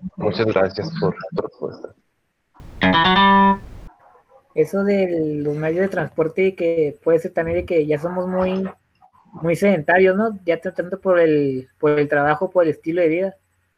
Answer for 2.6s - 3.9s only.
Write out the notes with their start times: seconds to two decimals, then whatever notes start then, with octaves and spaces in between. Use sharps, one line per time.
2.83 F#2
2.94 E3
3.05 F#3
3.16 G3